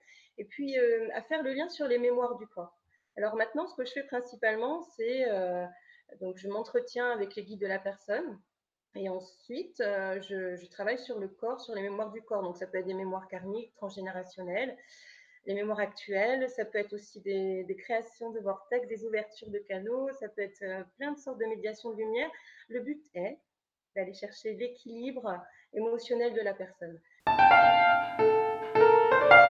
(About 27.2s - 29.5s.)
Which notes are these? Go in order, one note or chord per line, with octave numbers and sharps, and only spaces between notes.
A5
G5
F5
G5
A4
A4
A#4
C5
D5
F5